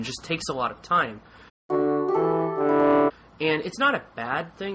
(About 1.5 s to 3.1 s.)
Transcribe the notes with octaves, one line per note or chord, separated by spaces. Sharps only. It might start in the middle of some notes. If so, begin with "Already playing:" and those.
D3 F#4
G4
E3 A4
D3 G4
E4
D4
C#4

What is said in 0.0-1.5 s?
just takes a lot of time.